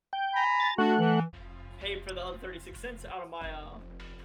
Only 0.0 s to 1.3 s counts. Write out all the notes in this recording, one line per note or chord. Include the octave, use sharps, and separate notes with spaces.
G5
G#5 A#5 B5
A6
A3 D4 F#4 F#5
E3